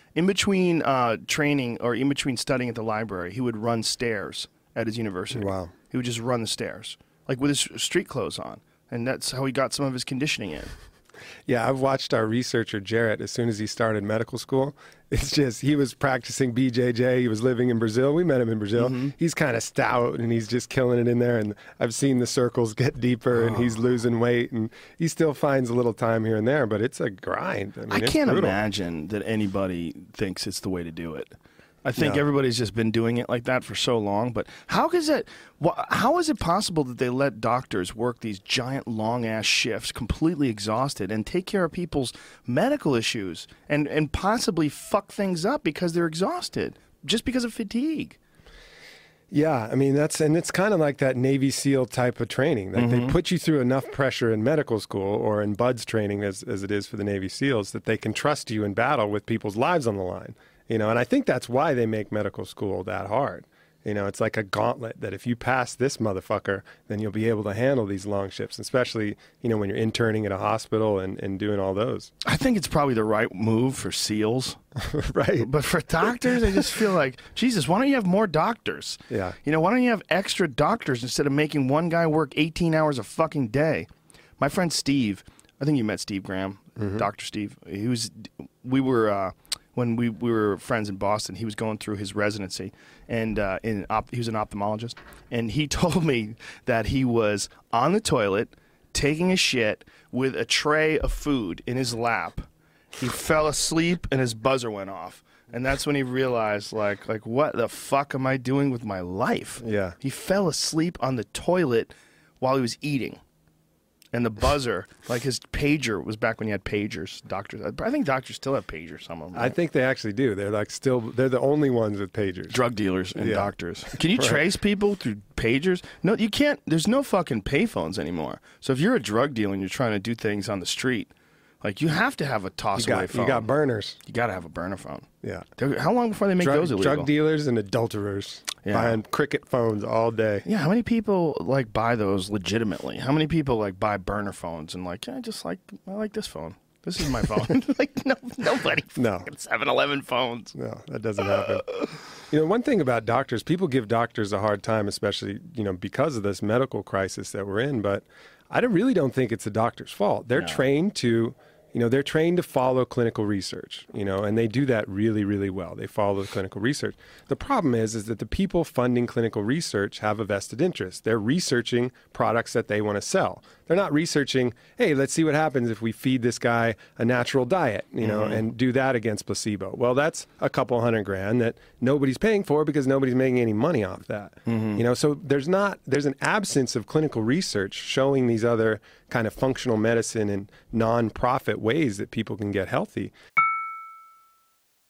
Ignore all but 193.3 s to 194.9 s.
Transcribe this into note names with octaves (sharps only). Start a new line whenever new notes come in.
E6 C#7